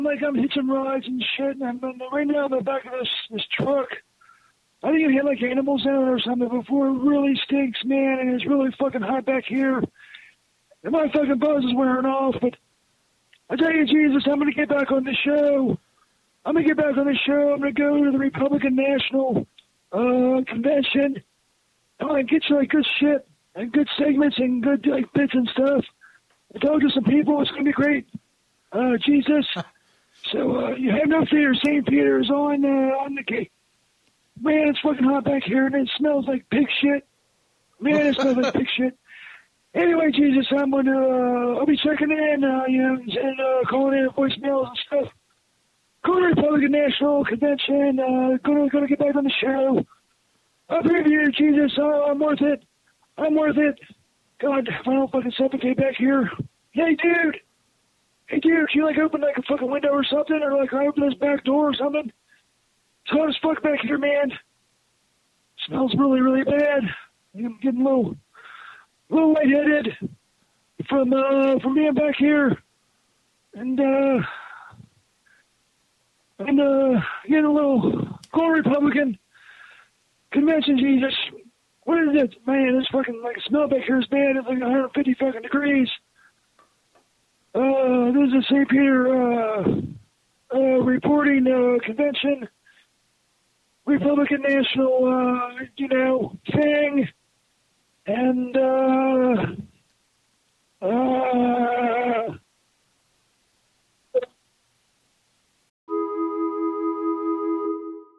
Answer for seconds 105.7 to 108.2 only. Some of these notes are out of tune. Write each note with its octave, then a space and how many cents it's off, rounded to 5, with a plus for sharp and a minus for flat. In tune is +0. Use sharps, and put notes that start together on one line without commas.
E4 +0 G#4 +0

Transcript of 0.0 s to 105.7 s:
like, I'm hitching rides and shit, and I'm right now in the back of this, this truck. I think it had like animals in it or something before. It really stinks, man, and it's really fucking hot back here. And my fucking buzz is wearing off, but I tell you, Jesus, I'm going to get back on the show. I'm gonna get back on the show. I'm gonna go to the Republican National uh, Convention. I'm gonna get you like good shit and good segments and good like bits and stuff. I talk to some people. It's gonna be great. Uh, Jesus. so uh, you have no fear. St. Peter is on uh, on the gate. Man, it's fucking hot back here, and it smells like pig shit. Man, it smells like pig shit. Anyway, Jesus, I'm gonna uh, I'll be checking in, uh, you know, and uh, calling in voicemails and stuff go to Republican National Convention, uh, gonna, gonna get back on the show. Up here, Jesus, oh, I'm worth it. I'm worth it. God, if I don't fucking suffocate back here, hey, dude, hey, dude, can you like open like a fucking window or something, or like open this back door or something? It's hot as fuck back here, man. Smells really, really bad. I'm getting a little lightheaded from uh from being back here, and uh, and uh, getting a little cool Republican convention. Jesus, what is it, man? This fucking like smell back here is bad. It's like 150 fucking degrees. Uh, this is a St. Peter uh, uh, reporting uh, convention, Republican National, uh, you know, thing, and uh, uh,